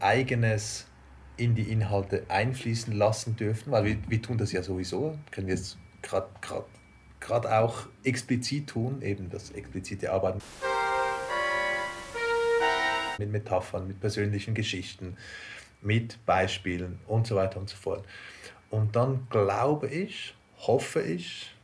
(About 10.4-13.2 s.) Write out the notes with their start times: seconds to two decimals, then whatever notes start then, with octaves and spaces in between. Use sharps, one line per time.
10.62 G4 A#4 C5
11.29 G3 F4 C#5 D5 B5 C#6
12.15 A#4
12.61 C4 E4 F#5 G5 A#5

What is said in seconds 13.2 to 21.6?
mit Metaphern, mit persönlichen Geschichten, mit Beispielen und so weiter und so fort. Und dann glaube ich, hoffe ich,